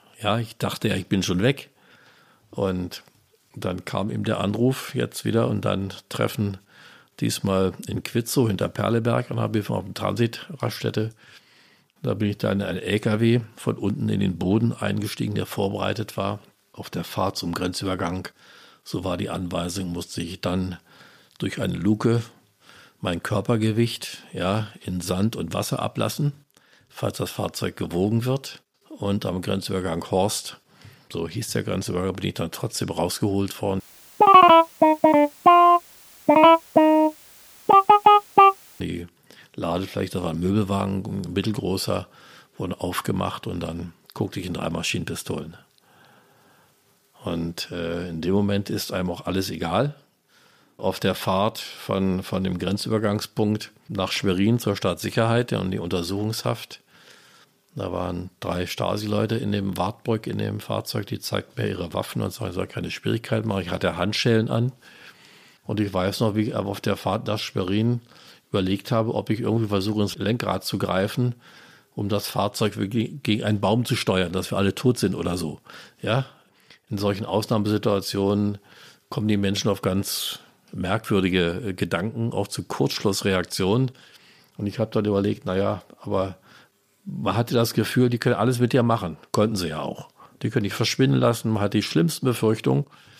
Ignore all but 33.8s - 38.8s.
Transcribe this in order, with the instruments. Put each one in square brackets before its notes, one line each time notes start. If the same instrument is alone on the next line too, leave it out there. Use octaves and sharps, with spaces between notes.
[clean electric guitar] G#4
G4
F#4
F4
E4
D#4
D#4
D4
F4
D4
D#4
E4
D#4
G#4
G4
G#4
G#4
G4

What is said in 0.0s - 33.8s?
Ja, ich dachte ja, ich bin schon weg. Und dann kam ihm der Anruf jetzt wieder und dann treffen diesmal in Quitzow hinter Perleberg und habe auf dem Transitraststätte. Da bin ich dann in einen LKW von unten in den Boden eingestiegen, der vorbereitet war auf der Fahrt zum Grenzübergang. So war die Anweisung, musste ich dann durch eine Luke mein Körpergewicht ja, in Sand und Wasser ablassen, falls das Fahrzeug gewogen wird. Und am Grenzübergang Horst, so hieß der Grenzübergang, bin ich dann trotzdem rausgeholt worden.